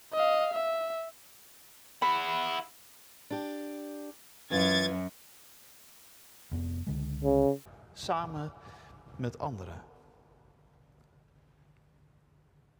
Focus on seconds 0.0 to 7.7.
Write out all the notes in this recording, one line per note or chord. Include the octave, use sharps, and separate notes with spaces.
D#5 F5
E5
E4 F#5 B5
D4 G4
F#2 E3 F4 G#6 A6
F1 F2 B3
C#2 D3 G#3
C#3